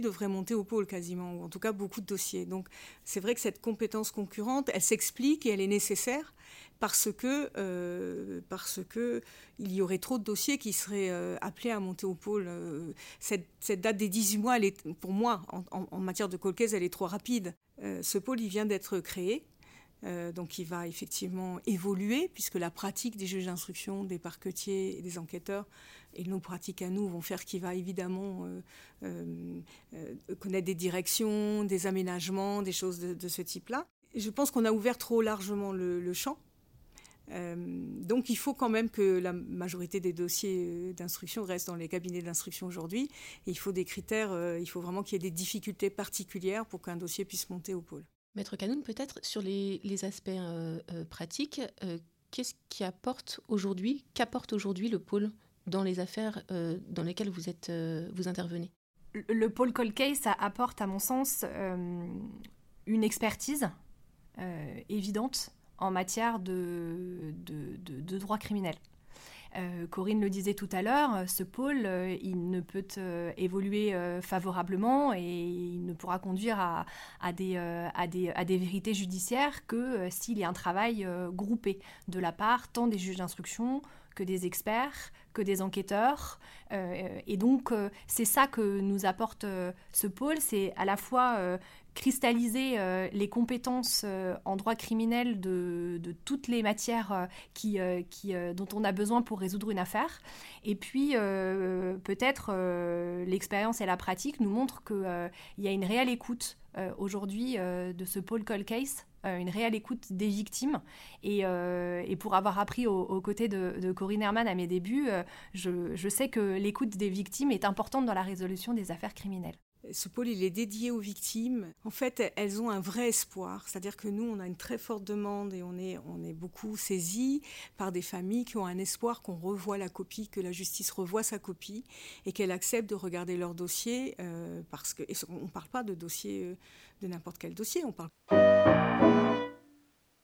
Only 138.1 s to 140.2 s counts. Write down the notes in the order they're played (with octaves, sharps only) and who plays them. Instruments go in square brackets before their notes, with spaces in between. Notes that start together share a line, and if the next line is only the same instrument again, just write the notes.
[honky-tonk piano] G2 G3 B3 [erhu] D#5
[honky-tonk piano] A#1 A#2 A#3
[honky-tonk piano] A#1 A#2 G#3 B3 E4 [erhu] B4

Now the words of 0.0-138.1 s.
devraient monter au pôle quasiment, ou en tout cas beaucoup de dossiers. Donc c'est vrai que cette compétence concurrente, elle s'explique et elle est nécessaire parce que, euh, y aurait trop de dossiers qui seraient euh, appelés à monter au pôle. cette, date des 18 mois, pour moi, en, matière de colcaise, elle est trop rapide. Euh, ce pôle, il vient d'être créé. Euh, donc il va effectivement évoluer puisque la pratique des juges d'instruction, des parquetiers et des enquêteurs et nos pratiques à nous vont faire qu'il va évidemment euh, connaître des directions, des aménagements, des choses de, ce type-là. Je pense qu'on a ouvert trop largement le, champ. donc il faut quand même que la majorité des dossiers d'instruction restent dans les cabinets d'instruction aujourd'hui. Il faut des critères, il faut vraiment qu'il y ait des difficultés particulières pour qu'un dossier puisse monter au pôle. Maître Canoun, peut-être sur les, aspects euh, euh, pratiques, euh, qu'est-ce qui apporte aujourd'hui, qu'apporte aujourd'hui le pôle dans les affaires dans lesquelles vous, êtes, vous intervenez? Le, pôle Cold Case apporte, à mon sens, une expertise évidente en matière de, de droit criminel. Euh, Corinne le disait tout à l'heure, euh, ce pôle, euh, il ne peut évoluer favorablement et il ne pourra conduire à, des, vérités judiciaires que s'il y a un travail groupé de la part tant des juges d'instruction que des experts, que des enquêteurs. et donc, c'est ça que nous apporte ce pôle, c'est à la fois cristalliser euh, les compétences euh, en droit criminel de, toutes les matières euh, qui, dont on a besoin pour résoudre une affaire. Et puis, peut-être, l'expérience et la pratique nous montrent qu'il y a une réelle écoute aujourd'hui de ce Paul Cole Case une réelle écoute des victimes. Et, pour avoir appris aux côtés de, Corinne Herman à mes débuts, je sais que l'écoute des victimes est importante dans la résolution des affaires criminelles. Ce pôle, il est dédié aux victimes. En fait, elles ont un vrai espoir. C'est-à-dire que nous, on a une très forte demande et on est, on est beaucoup saisis par des familles qui ont un espoir qu'on revoie la copie, que la justice revoie sa copie et qu'elle accepte de regarder leur dossier. Euh, parce que, on ne parle pas de dossier euh, de n'importe quel dossier. On parle